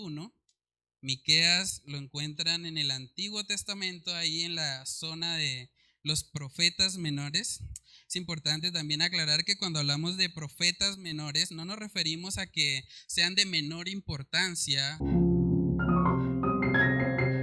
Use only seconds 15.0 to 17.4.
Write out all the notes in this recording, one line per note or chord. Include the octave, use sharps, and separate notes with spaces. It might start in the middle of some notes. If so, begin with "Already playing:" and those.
Already playing: C#2
F3
C3
C#2
C#2
F6
F3 D#6
C#6
C3 C6
C4
G3 D#6
C3 C7
G#6
C3 A#6
C4 C7
C3 C7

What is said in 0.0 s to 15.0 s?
1. Miqueas lo encuentran en el Antiguo Testamento ahí en la zona de los profetas menores. Es importante también aclarar que cuando hablamos de profetas menores no nos referimos a que sean de menor importancia,